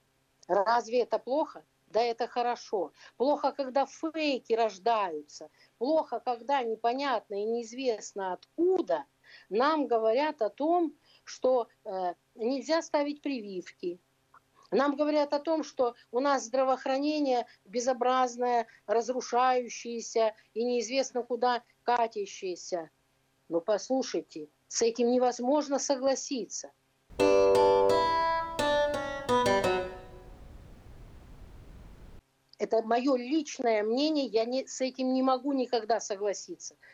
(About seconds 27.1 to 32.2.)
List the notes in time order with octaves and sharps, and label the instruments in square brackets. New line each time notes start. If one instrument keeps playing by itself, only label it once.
[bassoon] G2 [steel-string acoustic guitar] D4
[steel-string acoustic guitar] D4
E4
D4
C#4
B3
G3
F#3